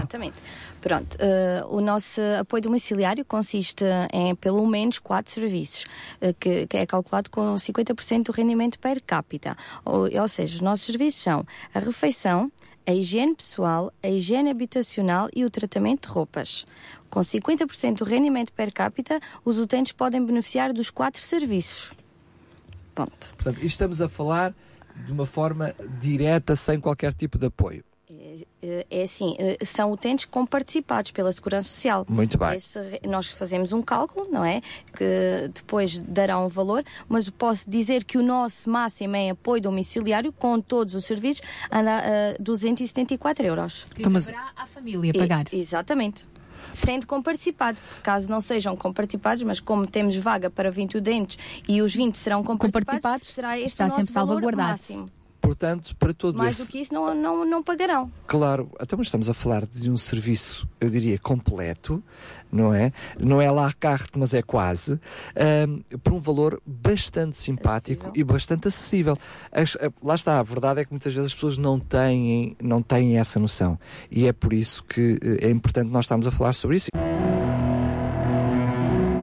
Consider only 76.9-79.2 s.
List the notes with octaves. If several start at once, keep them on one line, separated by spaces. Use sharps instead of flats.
E2 E3
E1 F#3
B2
E2
E1
E1
B2
B2
B2
E3
C#2 F#3